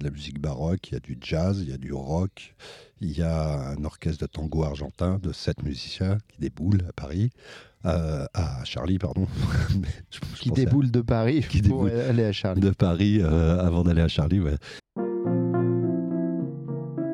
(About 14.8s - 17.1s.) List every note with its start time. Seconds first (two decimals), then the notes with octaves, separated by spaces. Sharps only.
14.96 G3 A#3 F4
15.25 A#2 F3 C4 F4
15.54 A#2 F3 C4 F4
15.82 F3 C4 E4
16.11 F3 C4 E4
16.39 C#3 E3 A#3
16.68 C#3 E3 A#3
16.98 C#4 E4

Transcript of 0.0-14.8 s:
la musique baroque, il y a du jazz, il y a du rock, il y a un orchestre de tango argentin de sept musiciens qui déboule à Paris, euh, à Charlie, pardon. Mais je- je Qui pensais à- déboule de Paris Qui pour déboule. aller à Charlie. de Paris euh, avant d'aller à Charlie, ouais.